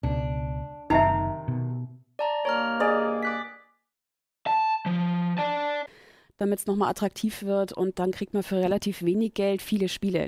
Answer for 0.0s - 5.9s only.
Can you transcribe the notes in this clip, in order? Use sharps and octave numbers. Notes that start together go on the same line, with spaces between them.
C#2 B2 D4
F#1 C3 D#3 D#4 D#5 E5 A#5
B2
D5 A5 A#5
G2 D#3 A#3 C#5 A#5 F6
G#4 D5 D#5
D6 F#6 B6
A5
F3
D5 A5